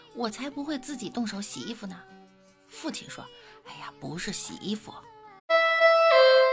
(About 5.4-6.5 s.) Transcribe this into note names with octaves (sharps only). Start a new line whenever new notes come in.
E5
E5
C5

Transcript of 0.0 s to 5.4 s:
我才不会自己动手洗衣服呢。”父亲说：“哎呀，不是洗衣服。